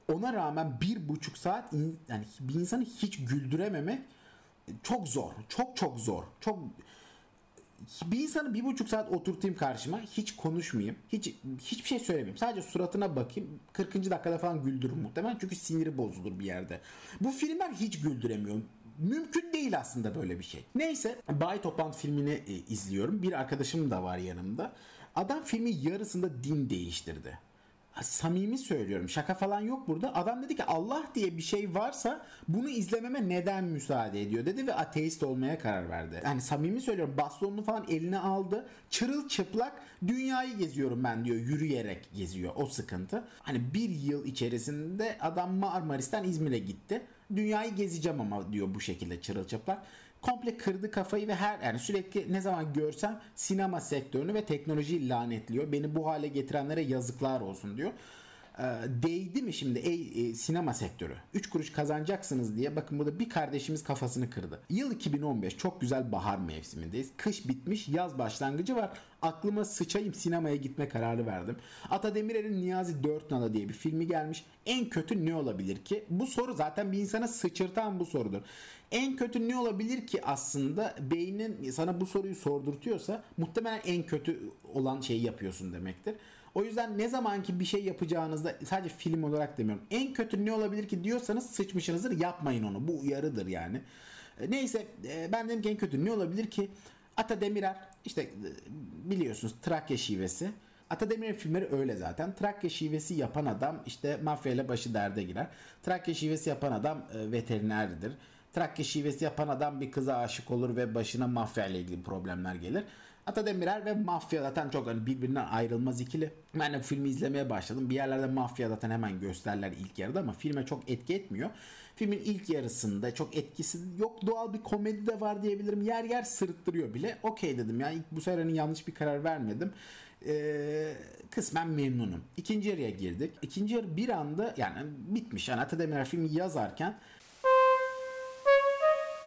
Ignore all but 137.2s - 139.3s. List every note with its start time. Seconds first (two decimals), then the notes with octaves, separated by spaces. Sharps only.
137.45 C5
138.47 C#5
138.82 D#5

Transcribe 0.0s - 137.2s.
Ona rağmen bir buçuk saat in- yani bir insanı hiç güldürememek çok zor. Çok çok zor. Çok bir insanı bir buçuk saat oturtayım karşıma hiç konuşmayayım hiç hiçbir şey söylemeyeyim. Sadece suratına bakayım 40. dakikada falan güldürür muhtemelen çünkü siniri bozulur bir yerde. Bu filmler hiç güldüremiyor. Mümkün değil aslında böyle bir şey. Neyse Bay Topan filmini e, izliyorum. Bir arkadaşım da var yanımda. Adam filmi yarısında din değiştirdi samimi söylüyorum şaka falan yok burada. Adam dedi ki Allah diye bir şey varsa bunu izlememe neden müsaade ediyor dedi ve ateist olmaya karar verdi. Yani samimi söylüyorum bastonunu falan eline aldı. Çırılçıplak dünyayı geziyorum ben diyor yürüyerek geziyor o sıkıntı. Hani bir yıl içerisinde adam Marmaris'ten İzmir'e gitti. Dünyayı gezeceğim ama diyor bu şekilde çırılçıplak komple kırdı kafayı ve her yani sürekli ne zaman görsem sinema sektörünü ve teknolojiyi lanetliyor. Beni bu hale getirenlere yazıklar olsun diyor. E, değdi mi şimdi ey e, sinema sektörü 3 kuruş kazanacaksınız diye bakın burada bir kardeşimiz kafasını kırdı. Yıl 2015 çok güzel bahar mevsimindeyiz. Kış bitmiş yaz başlangıcı var. Aklıma sıçayım sinemaya gitme kararı verdim. Ata Demirer'in Niyazi Dört Nala diye bir filmi gelmiş. En kötü ne olabilir ki? Bu soru zaten bir insana sıçırtan bu sorudur. En kötü ne olabilir ki aslında beynin sana bu soruyu sordurtuyorsa muhtemelen en kötü olan şeyi yapıyorsun demektir. O yüzden ne zamanki bir şey yapacağınızda sadece film olarak demiyorum. En kötü ne olabilir ki diyorsanız sıçmışsınızdır yapmayın onu. Bu uyarıdır yani. E, neyse e, ben dedim ki en kötü ne olabilir ki? Ata Demirer işte e, biliyorsunuz Trakya şivesi. Ata Demirer'in filmleri öyle zaten. Trakya şivesi yapan adam işte mafya ile başı derde girer. Trakya şivesi yapan adam veterinerdir. Trakya şivesi yapan adam bir kıza aşık olur ve başına mafya ile ilgili problemler gelir. Ata Demirer ve mafya zaten çok hani birbirinden ayrılmaz ikili. Ben de filmi izlemeye başladım. Bir yerlerde mafya zaten hemen gösterler ilk yarıda ama filme çok etki etmiyor. Filmin ilk yarısında çok etkisi yok. Doğal bir komedi de var diyebilirim. Yer yer sırıttırıyor bile. Okey dedim yani bu sefer yanlış bir karar vermedim. Ee, kısmen memnunum. İkinci yarıya girdik. İkinci yarı bir anda yani bitmiş. Yani Ata filmi yazarken